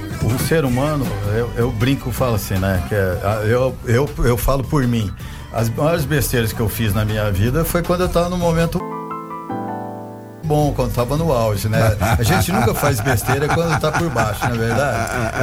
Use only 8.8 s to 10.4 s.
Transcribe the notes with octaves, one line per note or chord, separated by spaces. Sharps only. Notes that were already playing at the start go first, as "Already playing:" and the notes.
Already playing: E3 A3 C4 E4 A5 C6
B5 D6
C6 E6
B5 D6
A2 G3 B3 D4 G5 B5
F#5 A5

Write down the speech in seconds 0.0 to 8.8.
o ser humano, eu, eu brinco falo assim, né? Que é, eu, eu, eu falo por mim. As maiores besteiras que eu fiz na minha vida foi quando eu tava no momento